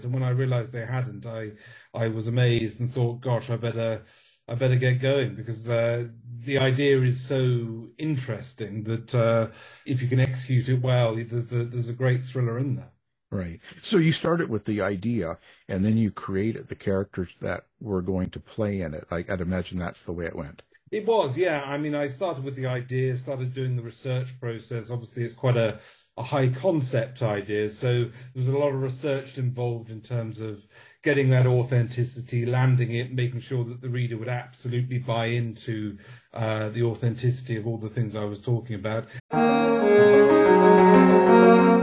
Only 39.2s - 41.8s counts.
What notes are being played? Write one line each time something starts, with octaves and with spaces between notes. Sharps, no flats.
D#3 A#3
C#4
C#4
G#3 A#3
C3
C#4
G#3 D#4
F#3
F#3
F#3
C4
F#3
F#3 A#3
F#3
C4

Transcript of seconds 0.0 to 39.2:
And when I realized they hadn't, I, I was amazed and thought, gosh, I better, I better get going because, uh, the idea is so interesting that, uh, if you can execute it well, there's a, there's a great thriller in there. Right. So you started with the idea and then you created the characters that were going to play in it. I, I'd imagine that's the way it went. It was, yeah. I mean, I started with the idea, started doing the research process. Obviously, it's quite a, a high concept idea. So there was a lot of research involved in terms of getting that authenticity, landing it, making sure that the reader would absolutely buy into uh, the authenticity of all the things I was talking about.